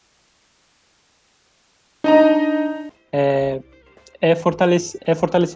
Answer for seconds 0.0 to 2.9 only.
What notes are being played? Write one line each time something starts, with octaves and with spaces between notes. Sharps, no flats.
D4 D#4 D#5 A#5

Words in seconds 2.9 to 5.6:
é, é fortalecer, é fortalecer